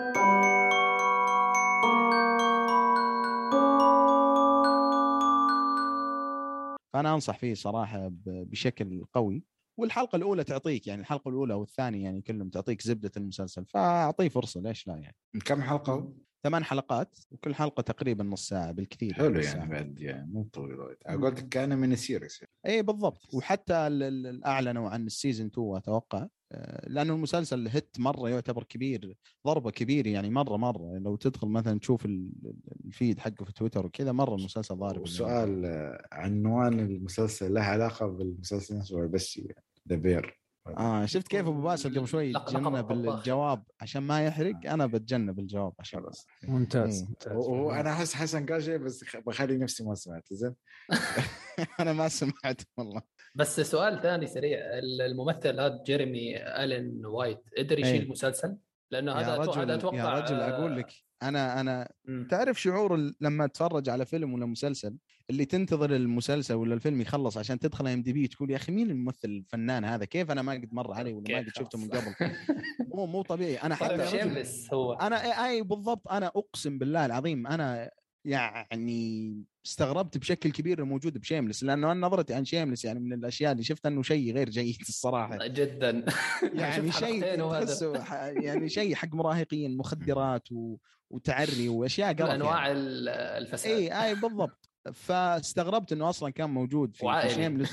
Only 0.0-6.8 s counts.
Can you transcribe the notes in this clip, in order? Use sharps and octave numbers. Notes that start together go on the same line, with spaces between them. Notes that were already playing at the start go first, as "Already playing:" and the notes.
Already playing: B3 G6
G3 C#7
C#7
C#6
C#6
C#6
C#7
A#3 C#6
G6
C#6
B5
F#6
F#6
C#4 D6
B5
D6
D6
F#6
D6
D6
F#6
F#6